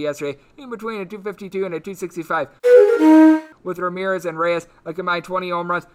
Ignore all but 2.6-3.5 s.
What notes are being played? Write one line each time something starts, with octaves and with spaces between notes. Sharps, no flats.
B4
G#4
A#4
D#4